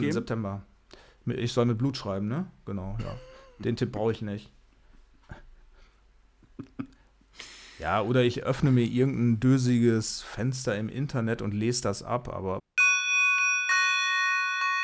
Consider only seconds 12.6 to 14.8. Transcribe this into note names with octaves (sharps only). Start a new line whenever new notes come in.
C#6 F#6 D#7
D#7
C#6 F#6 A#6
C#6 F#6